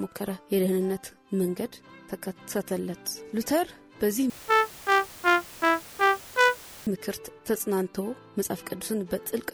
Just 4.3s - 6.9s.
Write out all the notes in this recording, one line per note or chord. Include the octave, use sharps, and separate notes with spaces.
A4
G4
F4
E4
G4
B4